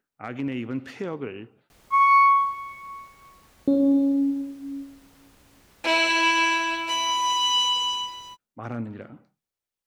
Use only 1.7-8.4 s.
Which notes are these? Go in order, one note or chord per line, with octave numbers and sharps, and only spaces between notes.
C#6
C#4
E4
B5